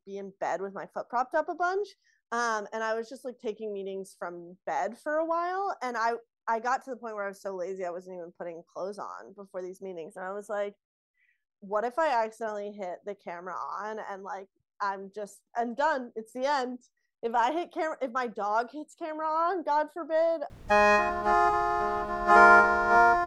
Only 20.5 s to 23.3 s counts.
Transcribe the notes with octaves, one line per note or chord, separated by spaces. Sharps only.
G#3 D#5 G#5
F4
F4 G#4
F4
G#3
F4
G#4
G#3 A#4
F4
A#3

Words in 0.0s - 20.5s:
be in bed with my foot propped up a bunch. Um, and i was just like taking meetings from bed for a while. And i i got to the point where i was so lazy i wasn't even putting clothes on before these meetings. And i was like what if i accidentally hit the camera on and like i'm just i'm done. It's the end. If i hit camera if my dog hits camera on god forbid